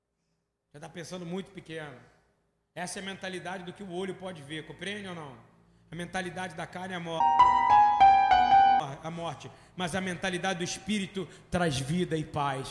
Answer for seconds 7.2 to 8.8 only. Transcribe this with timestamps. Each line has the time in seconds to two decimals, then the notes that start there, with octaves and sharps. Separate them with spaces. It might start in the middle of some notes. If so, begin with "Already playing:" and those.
Already playing: G5 A#5
7.39 B5
7.70 G#5
8.00 G5
8.31 F#5
8.51 G5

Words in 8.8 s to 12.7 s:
a morte, mas a mentalidade do espírito traz vida e paz.